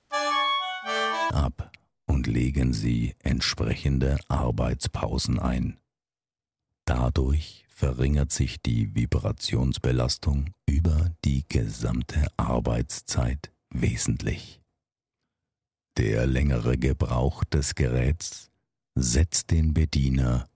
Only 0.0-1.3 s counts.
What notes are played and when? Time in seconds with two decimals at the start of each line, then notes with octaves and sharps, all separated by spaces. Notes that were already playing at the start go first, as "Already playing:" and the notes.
0.13 D4 D5 G#5
0.31 C#6
0.60 F#5
0.85 A3 D5 G5
1.12 E4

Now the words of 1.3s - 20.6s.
ab und legen Sie entsprechende Arbeitspausen ein. Dadurch verringert sich die Vibrationsbelastung über die gesamte Arbeitszeit wesentlich. Der längere Gebrauch des Geräts setzt den Bediener